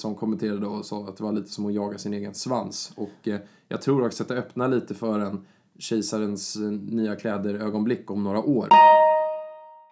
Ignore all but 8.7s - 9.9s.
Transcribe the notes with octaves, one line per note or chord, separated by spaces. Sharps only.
D#5 A#5